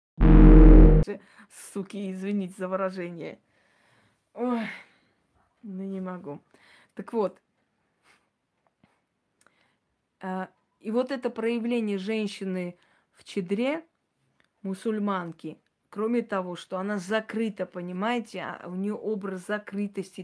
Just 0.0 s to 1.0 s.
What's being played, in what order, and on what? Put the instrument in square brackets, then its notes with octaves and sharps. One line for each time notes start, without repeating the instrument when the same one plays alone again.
[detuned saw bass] E1 [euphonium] D#3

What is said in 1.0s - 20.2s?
же, суки, извините за выражение. Ой, ну не могу. Так вот. А, и вот это проявление женщины в чедре, мусульманки, кроме того, что она закрыта, понимаете, а у нее образ закрытости,